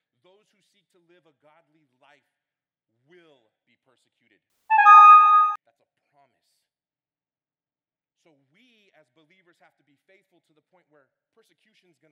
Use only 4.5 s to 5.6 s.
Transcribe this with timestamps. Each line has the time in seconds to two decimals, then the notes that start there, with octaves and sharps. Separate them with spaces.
4.71 A5
4.78 G#5
4.86 D#6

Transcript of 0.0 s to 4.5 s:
those who seek to live a godly life will be persecuted.